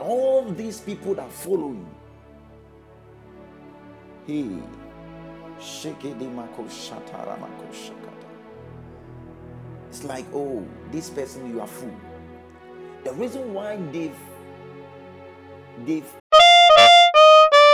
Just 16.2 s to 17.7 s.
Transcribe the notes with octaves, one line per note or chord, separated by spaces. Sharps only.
D#5
F5
D#5
D5 F5
D#5
D5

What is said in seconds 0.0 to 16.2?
all these people that follow Hey, it's like, oh, this person you are fool. The reason why they've they've